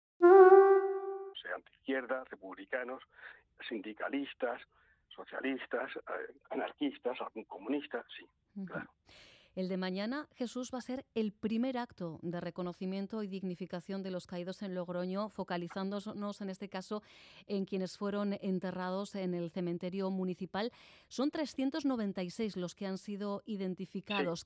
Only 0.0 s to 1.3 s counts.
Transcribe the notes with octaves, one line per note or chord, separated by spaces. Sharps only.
F4
G4
F#4
G4